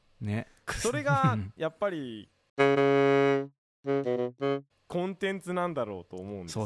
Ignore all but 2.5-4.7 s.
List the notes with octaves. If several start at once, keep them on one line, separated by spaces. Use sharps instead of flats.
C#3
C#3
C#3
B2
B2
C#3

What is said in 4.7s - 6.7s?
コンテンツなんだろうと思うんですよ。